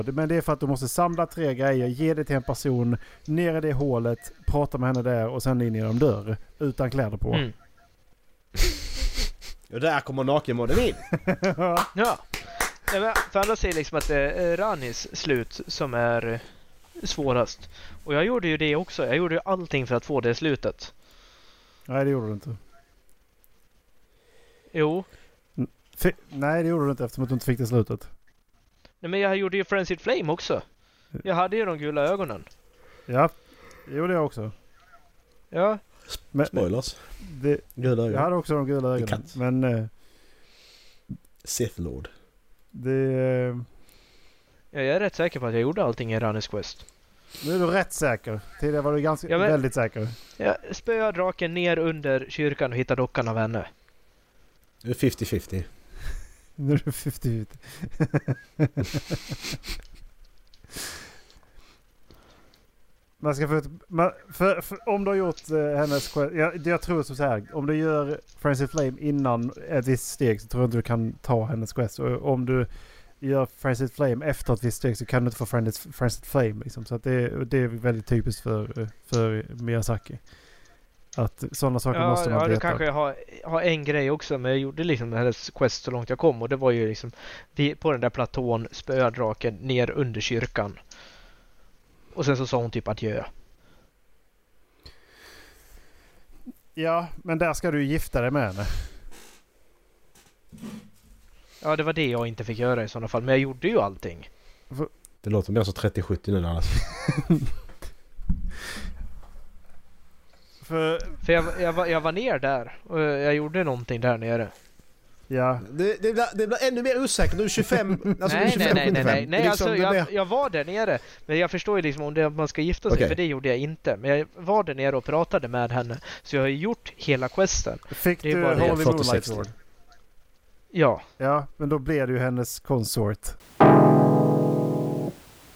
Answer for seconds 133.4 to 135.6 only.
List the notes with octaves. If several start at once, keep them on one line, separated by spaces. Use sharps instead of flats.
B2 D3 E3 G#3 B3 G4